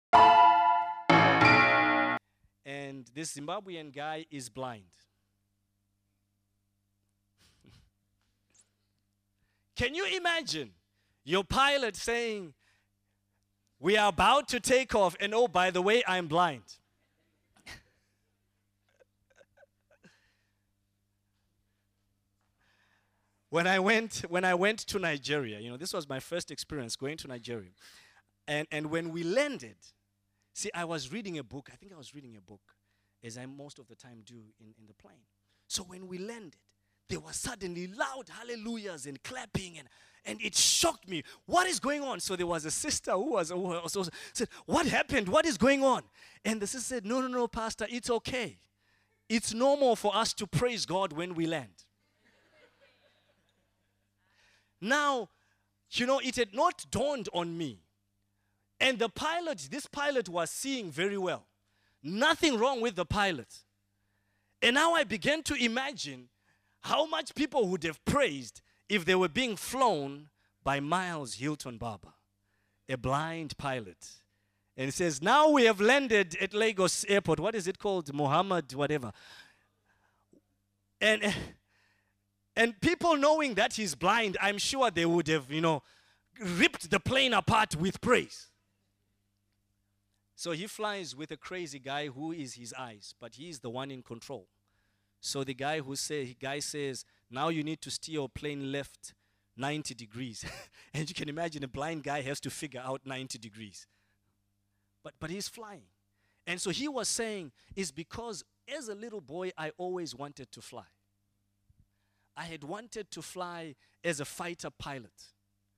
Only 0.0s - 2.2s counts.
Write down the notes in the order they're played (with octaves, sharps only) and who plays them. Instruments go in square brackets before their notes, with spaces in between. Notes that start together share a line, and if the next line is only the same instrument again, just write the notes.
[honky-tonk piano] F5 A5 B5
A1
B1 D7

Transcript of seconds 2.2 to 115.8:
and this Zimbabwean guy is blind. Can you imagine your pilot saying, We are about to take off, and oh, by the way, I'm blind? when I went when I went to Nigeria, you know, this was my first experience going to Nigeria. And and when we landed, See, I was reading a book. I think I was reading a book, as I most of the time do in, in the plane. So when we landed, there was suddenly loud hallelujahs and clapping, and, and it shocked me. What is going on? So there was a sister who was, who was said, What happened? What is going on? And the sister said, No, no, no, Pastor, it's okay. It's normal for us to praise God when we land. Now, you know, it had not dawned on me. And the pilot, this pilot was seeing very well. Nothing wrong with the pilot. And now I began to imagine how much people would have praised if they were being flown by Miles Hilton Barber, a blind pilot. And says, Now we have landed at Lagos Airport. What is it called? Muhammad, whatever. And, and people knowing that he's blind, I'm sure they would have, you know, ripped the plane apart with praise. So he flies with a crazy guy who is his eyes, but he is the one in control. So the guy who say, guy says, now you need to steer your plane left 90 degrees. and you can imagine a blind guy has to figure out 90 degrees. But, but he's flying. And so he was saying, is because as a little boy, I always wanted to fly. I had wanted to fly as a fighter pilot.